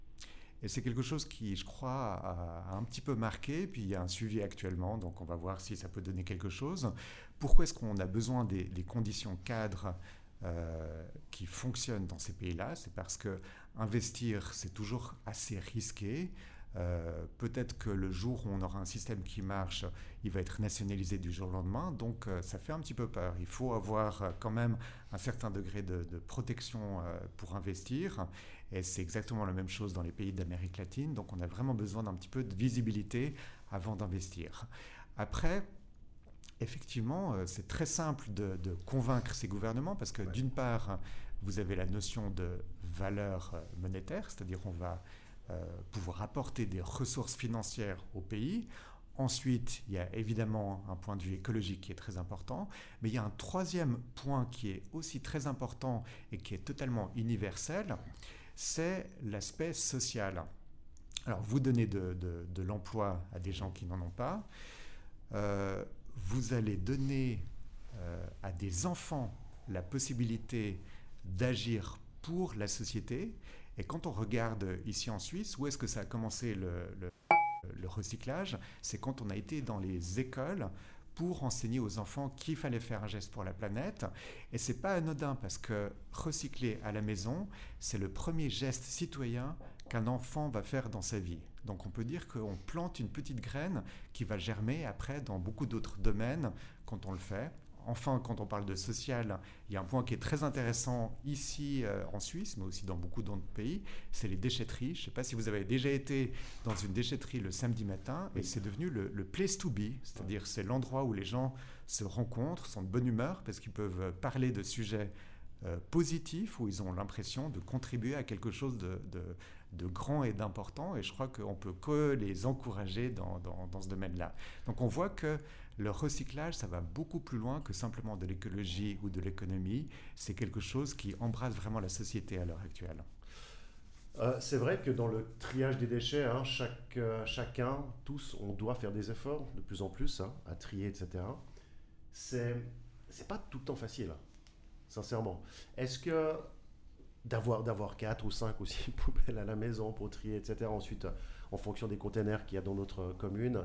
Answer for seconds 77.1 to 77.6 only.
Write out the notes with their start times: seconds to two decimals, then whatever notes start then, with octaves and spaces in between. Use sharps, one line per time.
77.31 G#5